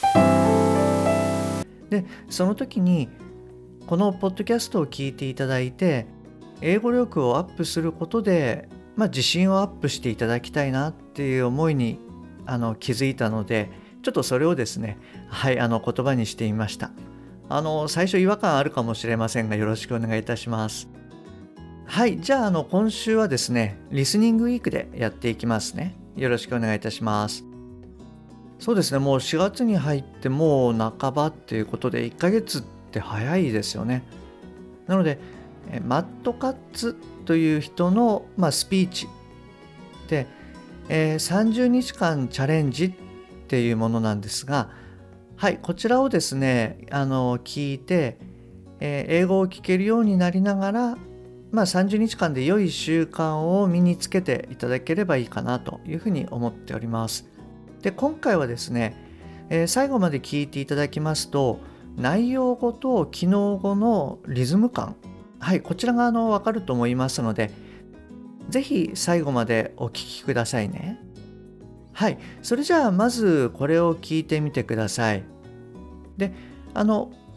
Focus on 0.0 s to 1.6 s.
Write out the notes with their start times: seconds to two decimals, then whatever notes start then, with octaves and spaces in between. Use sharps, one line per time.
0.03 G5
0.15 G2 E3 C4 E5
0.45 A4
0.75 D5
1.06 E5